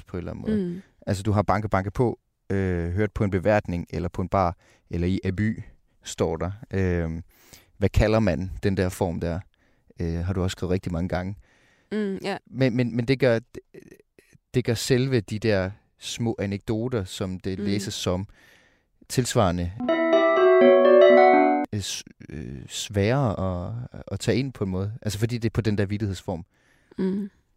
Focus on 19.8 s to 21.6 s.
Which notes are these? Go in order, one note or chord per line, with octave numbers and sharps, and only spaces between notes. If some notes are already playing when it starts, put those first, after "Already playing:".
Already playing: B3
E4 E5
G4 E5
F#4 E5
B3 C#5
F#4 D5
E5
B3
F#5
D4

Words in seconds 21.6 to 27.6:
øh, øh, sværere at, at tage ind på en måde. Altså fordi det er på den der vidtighedsform. Mm.